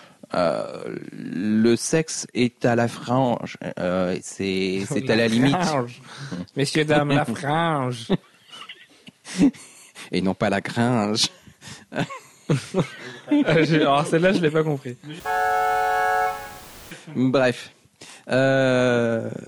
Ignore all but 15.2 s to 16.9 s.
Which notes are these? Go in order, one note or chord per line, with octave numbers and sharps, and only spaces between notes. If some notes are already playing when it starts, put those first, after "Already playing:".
A4 C#5 F#5 G#5